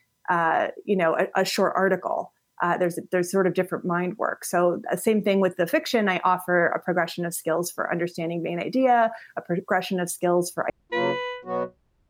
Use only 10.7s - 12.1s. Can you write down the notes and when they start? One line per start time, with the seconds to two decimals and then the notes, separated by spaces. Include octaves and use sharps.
10.92 C#3 F#3 A#3 F4 B4
11.45 B2 F#3 B3 F#4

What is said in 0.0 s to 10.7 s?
uh, you know, a, a short article uh, there's there's sort of different mind work. So uh, same thing with the fiction. I offer a progression of skills for understanding main idea, a progression of skills for